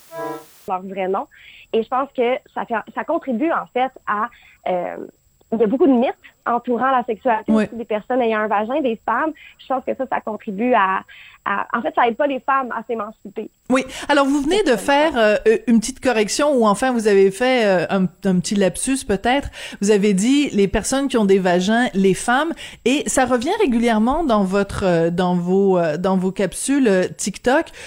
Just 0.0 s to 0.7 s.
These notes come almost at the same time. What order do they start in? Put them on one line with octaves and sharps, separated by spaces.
E4 D#3 D3